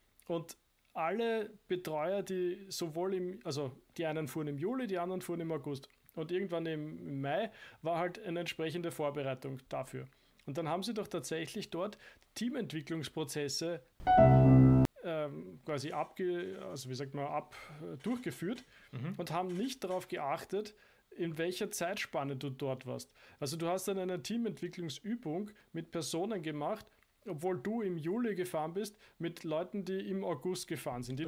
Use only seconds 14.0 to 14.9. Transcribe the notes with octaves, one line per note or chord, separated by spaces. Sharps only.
F#5
C2 E5
C3